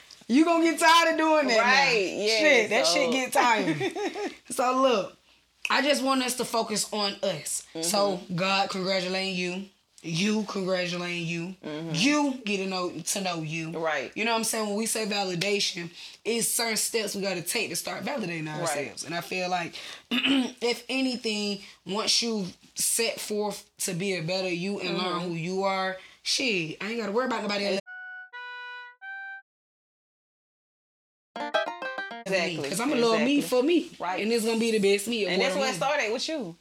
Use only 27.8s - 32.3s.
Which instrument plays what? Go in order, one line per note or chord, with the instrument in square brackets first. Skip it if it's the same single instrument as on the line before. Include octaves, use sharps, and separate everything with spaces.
[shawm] F#5
B4
G5
[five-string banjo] A#3 D4
G4 D#5 E5 G#5
F4 A#5
G4 C5
G4
A#3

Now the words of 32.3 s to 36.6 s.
Mm-hmm. Exactly, Cause I'm gonna love me for me. Right. And it's gonna be the best me. And that's where it started with you.